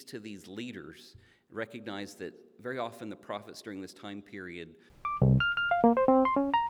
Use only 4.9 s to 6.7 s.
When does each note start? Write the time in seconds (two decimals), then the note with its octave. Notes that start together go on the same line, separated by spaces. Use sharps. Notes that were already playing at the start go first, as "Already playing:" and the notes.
5.05 D6
5.22 C2
5.40 F6
5.57 F6
5.71 F5
5.84 A#3
5.97 C5
6.08 C4
6.25 C6
6.36 C#4
6.54 A#5